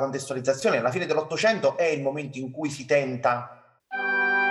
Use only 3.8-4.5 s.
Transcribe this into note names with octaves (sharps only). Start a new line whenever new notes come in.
G3 B3 F#4 G5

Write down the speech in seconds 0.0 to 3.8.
contestualizzazione. Alla fine dell'Ottocento è il momento in cui si tenta,